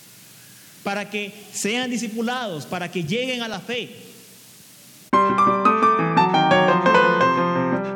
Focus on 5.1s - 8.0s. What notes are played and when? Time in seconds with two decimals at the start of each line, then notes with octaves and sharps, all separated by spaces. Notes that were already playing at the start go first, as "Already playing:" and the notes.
5.13 G3 C6
5.30 G3
5.38 D6
5.47 G3
5.65 A3 D#6
5.82 A3 D6
5.99 E3
6.16 F#3 A5
6.34 D#3 G5
6.51 F#3 C#5
6.68 F3 C5
6.86 A3 C5
6.94 B4
7.03 F3
7.21 C3 C5
7.37 F3
7.55 C3
7.72 G3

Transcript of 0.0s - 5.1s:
para que sean discipulados, para que lleguen a la fe.